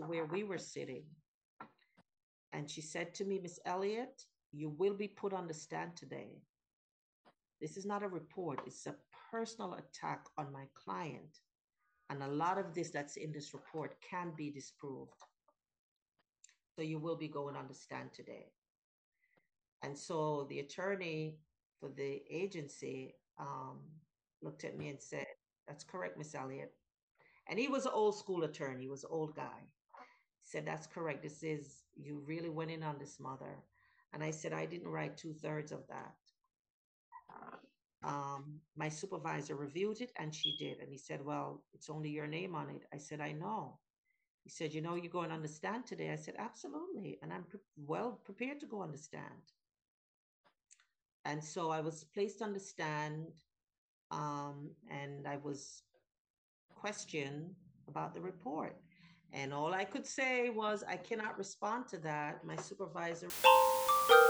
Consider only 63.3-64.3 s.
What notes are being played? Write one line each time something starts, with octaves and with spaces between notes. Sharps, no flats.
C5 A5 A#5 C6
D6
A#4 B4 G5 D#6 F6 G6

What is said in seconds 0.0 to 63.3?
where we were sitting. And she said to me, Miss Elliott, you will be put on the stand today. This is not a report, it's a personal attack on my client. And a lot of this that's in this report can be disproved. So you will be going on the stand today. And so the attorney for the agency um, looked at me and said, That's correct, Miss Elliott. And he was an old school attorney, he was an old guy. He said, That's correct. This is, you really went in on this mother. And I said, I didn't write two thirds of that. Um, my supervisor reviewed it and she did. And he said, Well, it's only your name on it. I said, I know. He said, You know, you're going to understand today. I said, Absolutely. And I'm pre- well prepared to go understand. And so I was placed on the stand um, and I was questioned about the report. And all I could say was, I cannot respond to that. My supervisor